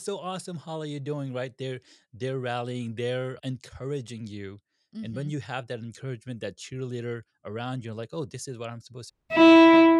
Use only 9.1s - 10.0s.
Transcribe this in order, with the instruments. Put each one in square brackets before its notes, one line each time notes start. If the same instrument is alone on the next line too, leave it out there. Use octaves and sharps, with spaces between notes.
[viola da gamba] E4